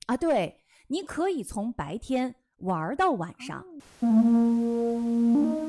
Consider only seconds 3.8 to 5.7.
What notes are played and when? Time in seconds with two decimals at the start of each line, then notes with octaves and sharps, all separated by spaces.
4.02 A#3
4.10 A3
4.19 A#3
5.35 D4
5.44 D#4